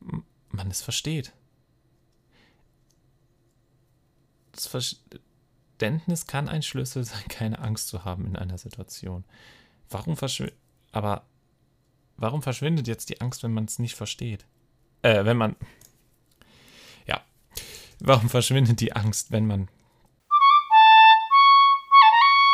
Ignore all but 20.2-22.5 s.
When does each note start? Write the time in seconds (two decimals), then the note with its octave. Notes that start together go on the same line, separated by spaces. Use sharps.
20.31 D6
20.40 C#6
20.50 D6
20.71 A5
21.31 C#6
21.92 C#6
22.02 A5
22.12 A#5
22.21 C#6